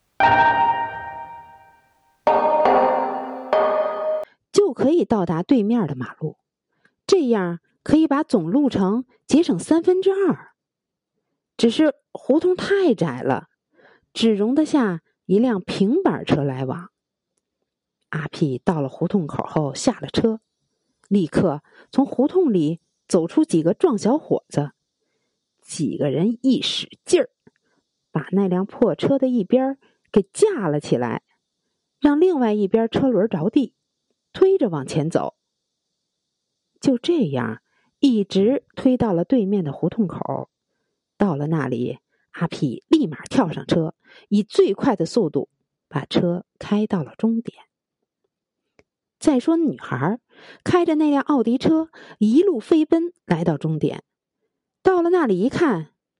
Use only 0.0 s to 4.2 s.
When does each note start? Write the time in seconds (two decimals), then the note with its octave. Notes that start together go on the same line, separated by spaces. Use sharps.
0.20 G5 A#5
2.27 D#4
2.65 C4
3.53 D#5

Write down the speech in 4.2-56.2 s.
就可以到达对面的马路。这样可以把总路程节省三分之二。只是胡同太窄了。只容得下一辆平板车来往。阿屁到了胡同口后下了车，立刻从胡同里走出几个壮小伙子，几个人一使劲儿，把那辆破车的一边给架了起来，让另外一边车轮着地，推着往前走。就这样，一直推到了对面的胡同口。到了那里。阿屁立马跳上车，以最快的速度把车开到了终点。再说，女孩开着那辆奥迪车一路飞奔来到终点，到了那里一看，